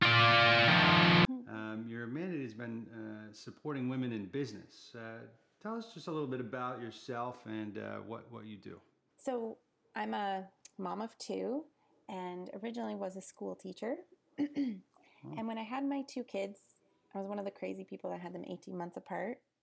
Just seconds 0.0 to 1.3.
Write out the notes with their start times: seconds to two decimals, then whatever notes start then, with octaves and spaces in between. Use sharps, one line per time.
0.02 F4 D5
0.68 D#3 F3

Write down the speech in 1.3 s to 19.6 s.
Mm-hmm. Um, your mandate has been uh, supporting women in business. Uh, tell us just a little bit about yourself and uh, what, what you do. So, I'm a mom of two and originally was a school teacher. And when I had my two kids, I was one of the crazy people that had them 18 months apart.